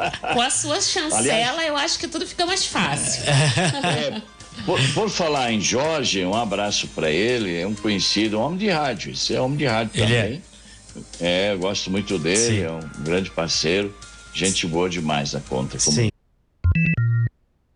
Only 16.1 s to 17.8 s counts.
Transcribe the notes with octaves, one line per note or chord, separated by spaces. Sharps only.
F2
E3
E3
A#2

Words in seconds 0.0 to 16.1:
com a sua chancela, Aliás, eu acho que tudo fica mais fácil. É, por, por, falar em Jorge, um abraço para ele, é um conhecido, um homem de rádio, esse é homem de rádio ele é. também. É. é, eu gosto muito dele, Sim. é um grande parceiro. Gente boa demais na conta, como Sim.